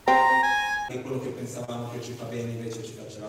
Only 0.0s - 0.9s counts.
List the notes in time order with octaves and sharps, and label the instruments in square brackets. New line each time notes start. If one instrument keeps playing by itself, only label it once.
[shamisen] C4 [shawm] A#5
[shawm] G#5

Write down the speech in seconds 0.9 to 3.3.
che quello che pensavamo che ci fa bene invece ci faceva